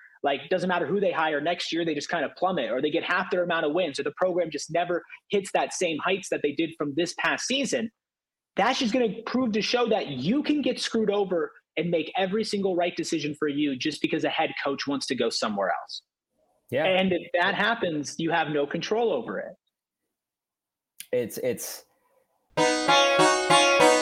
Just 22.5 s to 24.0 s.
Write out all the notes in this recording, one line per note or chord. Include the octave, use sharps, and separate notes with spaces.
B3 D#4
C#4 F4
D#4 F#4
C#4 F4
B3 D#4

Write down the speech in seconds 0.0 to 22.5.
like doesn't matter who they hire next year, they just kind of plummet or they get half their amount of wins or the program just never hits that same heights that they did from this past season. That's just going to prove to show that you can get screwed over and make every single right decision for you just because a head coach wants to go somewhere else. Yeah. And if that happens, you have no control over it. It's it's